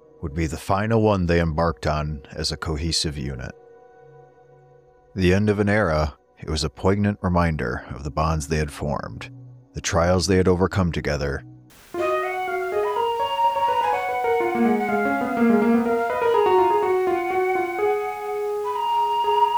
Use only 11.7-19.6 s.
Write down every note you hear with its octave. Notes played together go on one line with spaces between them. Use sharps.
F4
F#4 D#5
F#5
F#4 F5
F5
G#4 D#5
B5
A#4 A#5
C#5
C#5
C#5
B4
B4 G#5
C#5 F#5
B4
A#4
F4
A#3
G#3
F#5
G#3 F5
C#4
B3
A#3
G#3
A#3
B3
A#4 F5
F5
B4 D#5
A#4 B5
G#4 A#5
F#4
F4
G#4
F#4 F#5
F4
F#4
F4
G#4
B5
A#5
G#4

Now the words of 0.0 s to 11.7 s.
would be the final one they embarked on as a cohesive unit. The end of an era, it was a poignant reminder of the bonds they had formed, the trials they had overcome together,